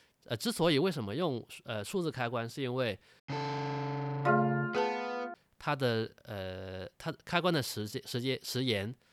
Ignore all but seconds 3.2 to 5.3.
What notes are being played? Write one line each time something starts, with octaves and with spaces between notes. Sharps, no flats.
C#3 A4
A3 F4 G#4 D5
B3 G#4 B4 A5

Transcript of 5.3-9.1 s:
它的呃它开关的时间时间时延，